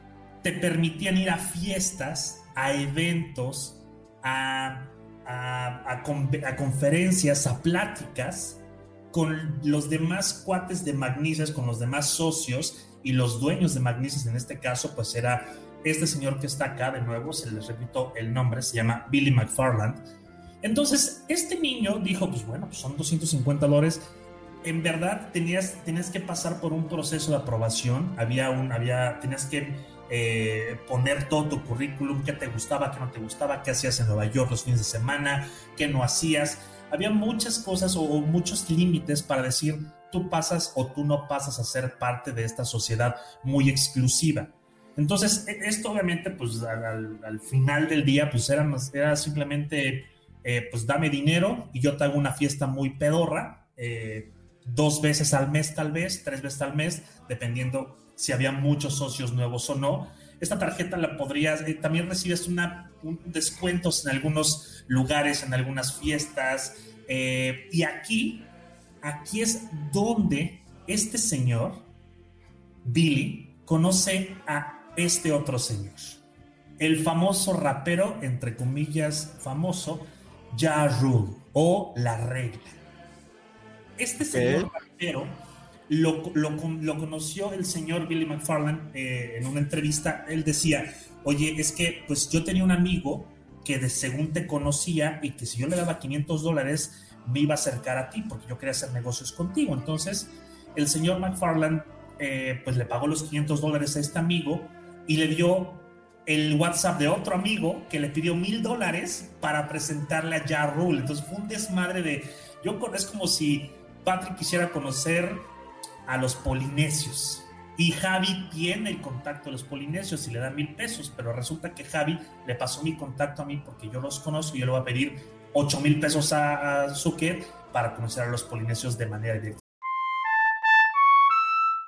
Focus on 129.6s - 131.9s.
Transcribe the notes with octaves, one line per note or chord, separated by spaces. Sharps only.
C6
A5
A5
C#6
E6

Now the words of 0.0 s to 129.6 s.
te permitían ir a fiestas, a eventos, a, a, conferencias, a pláticas con los demás cuates de Magnicias, con los demás socios y los dueños de Magnicias en este caso, pues era este señor que está acá de nuevo, se les repito el nombre, se llama Billy McFarland. Entonces, este niño dijo, pues bueno, pues son 250 dólares. En verdad tenías, tenías que pasar por un proceso de aprobación, había un, había, tenías que eh, poner todo tu currículum, qué te gustaba, qué no te gustaba, qué hacías en Nueva York los fines de semana, qué no hacías. Había muchas cosas o, muchos límites para decir tú pasas o tú no pasas a ser parte de esta sociedad muy exclusiva. Entonces, e, esto obviamente, pues al, final del día, pues era, era simplemente, eh, pues dame dinero y yo te hago una fiesta muy pedorra, eh, dos veces al mes tal vez, tres veces al mes, dependiendo si había muchos socios nuevos o no. Esta tarjeta la podrías, eh, también recibes una, un descuentos en algunos lugares, en algunas fiestas. Eh, y aquí, aquí es donde este señor, Billy, conoce a este otro señor. El famoso rapero, entre comillas, famoso, Ja Rule o La Regla. Este señor rapero lo, conoció el señor Billy McFarland eh, en una entrevista. Él decía, oye, es que pues yo tenía un amigo que de según te conocía y que si yo le daba 500 dólares me iba a acercar a ti porque yo quería hacer negocios contigo. Entonces el señor McFarland eh, pues le pagó los 500 dólares a este amigo y le dio el WhatsApp de otro amigo que le pidió mil dólares para presentarle a Ja Rule. Entonces fue un desmadre de... Yo, es como si Patrick quisiera conocer a los polinesios. Y Javi tiene el contacto de los polinesios y le da mil pesos, pero resulta que Javi le pasó mi contacto a mí porque yo los conozco y yo le voy a pedir ocho mil pesos a, a Zucker para conocer a los polinesios de manera directa.